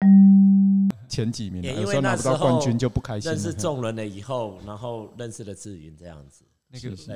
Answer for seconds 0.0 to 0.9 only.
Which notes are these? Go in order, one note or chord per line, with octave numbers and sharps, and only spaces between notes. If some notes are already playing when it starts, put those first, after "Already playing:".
G3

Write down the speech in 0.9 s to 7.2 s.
前几名，有时候拿不到冠军就不开心。认识众人了以后，然后认识了志云这样子，那个